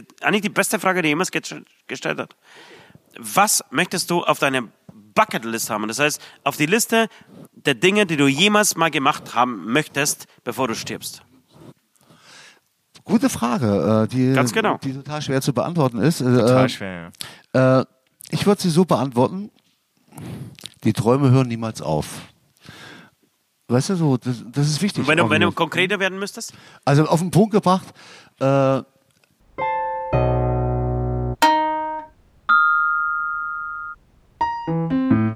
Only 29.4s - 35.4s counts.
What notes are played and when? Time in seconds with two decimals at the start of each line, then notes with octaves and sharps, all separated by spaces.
29.58 C5 A5
30.12 B1 D#5
31.42 D#4
32.49 D#6 F6
34.41 A#5
34.67 E3
34.90 C4
35.11 A2